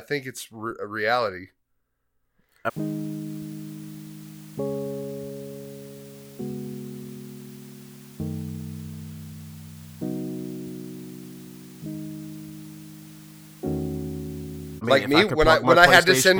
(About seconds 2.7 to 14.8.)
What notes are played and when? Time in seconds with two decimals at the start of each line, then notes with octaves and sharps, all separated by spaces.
2.76 D#3 G#3 D#4
4.57 C#3 G#3 C#4 G#4 C#5
6.39 C#3 G#3 B3 F#4
8.20 F#2 D#3 A3
10.01 C#3 F#3 B3 D#4 F#4
11.82 D#3 G#3 D#4
13.63 E2 D#3 A3 C#4 F#4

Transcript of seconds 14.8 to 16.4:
mean, like me, I when I- when I had to send